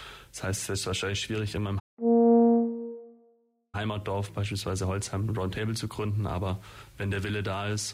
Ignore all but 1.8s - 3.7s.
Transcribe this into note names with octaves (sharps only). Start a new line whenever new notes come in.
A#3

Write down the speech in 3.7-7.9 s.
Heimatdorf beispielsweise Holzheim ein Roundtable zu gründen, aber wenn der Wille da ist